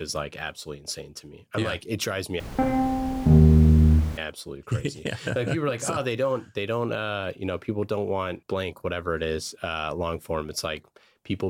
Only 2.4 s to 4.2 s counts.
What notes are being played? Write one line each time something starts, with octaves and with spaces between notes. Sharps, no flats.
C4
D#2